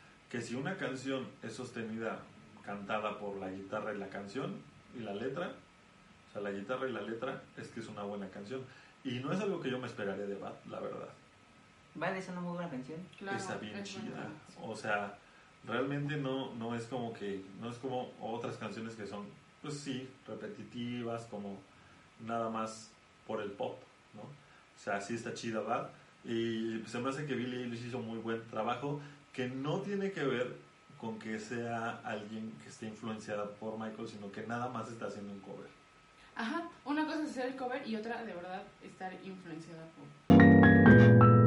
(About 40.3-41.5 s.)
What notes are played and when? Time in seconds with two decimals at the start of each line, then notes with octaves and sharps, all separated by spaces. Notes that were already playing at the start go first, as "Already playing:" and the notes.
Already playing: G2 E3 A#3 C#4
40.40 A#6
40.63 G#6
40.86 A#2 G#3 B3 G6
41.21 E6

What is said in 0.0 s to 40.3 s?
que si una canción es sostenida, cantada por la guitarra y la canción y la letra, o sea, la guitarra y la letra, es que es una buena canción. Y no es algo que yo me esperaría de Bad, la verdad. Vale, es una muy buena canción. Claro, Está bien es chida. O sea, realmente no, no es como que, no es como otras canciones que son, pues sí, repetitivas, como nada más por el pop, ¿no? O sea, sí está chida, Bad. Y se me hace que Billie Eilish hizo muy buen trabajo, que no tiene que ver con que sea alguien que esté influenciada por Michael, sino que nada más está haciendo un cover. Ajá, una cosa es hacer el cover y otra de verdad estar influenciada por,